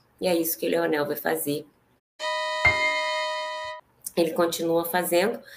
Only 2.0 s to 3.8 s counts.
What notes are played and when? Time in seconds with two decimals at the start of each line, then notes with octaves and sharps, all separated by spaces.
2.19 D#5 B5
2.65 C7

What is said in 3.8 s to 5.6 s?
Ele continua fazendo,